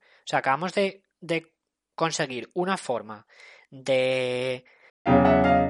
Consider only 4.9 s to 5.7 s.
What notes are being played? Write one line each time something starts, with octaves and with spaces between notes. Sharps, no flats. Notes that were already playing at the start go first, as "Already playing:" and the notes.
E2 C#3 F#3 F5 G5
E5 F#5
D#5 F5